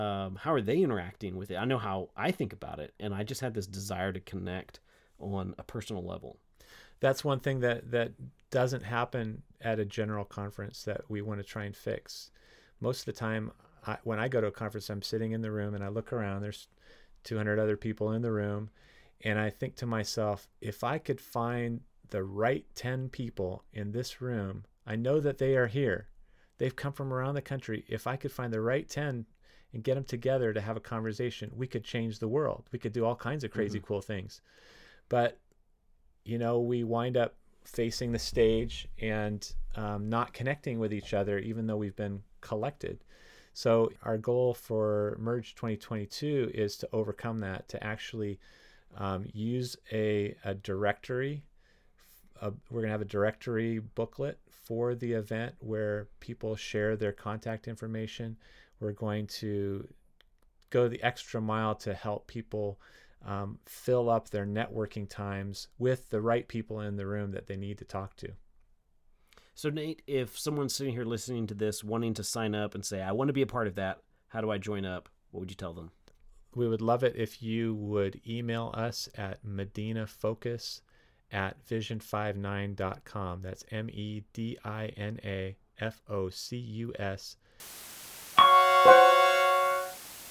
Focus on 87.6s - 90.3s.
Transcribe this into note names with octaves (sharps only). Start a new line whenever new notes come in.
F#4 C#5 F5 C#6
C5 F#5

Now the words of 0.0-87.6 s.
um, how are they interacting with it? I know how I think about it, and I just had this desire to connect on a personal level. That's one thing that that doesn't happen at a general conference that we want to try and fix. Most of the time, I, when I go to a conference, I'm sitting in the room and I look around. There's 200 other people in the room, and I think to myself, if I could find the right 10 people in this room, I know that they are here. They've come from around the country. If I could find the right 10 and get them together to have a conversation, we could change the world. We could do all kinds of crazy mm-hmm. cool things. But, you know, we wind up facing the stage and um, not connecting with each other, even though we've been collected. So, our goal for Merge 2022 is to overcome that, to actually um, use a, a directory. A, we're going to have a directory booklet for the event where people share their contact information. We're going to go the extra mile to help people um, fill up their networking times with the right people in the room that they need to talk to. So, Nate, if someone's sitting here listening to this, wanting to sign up and say, I want to be a part of that, how do I join up? What would you tell them? We would love it if you would email us at medinafocus at vision59.com. That's M E D I N A F O C U S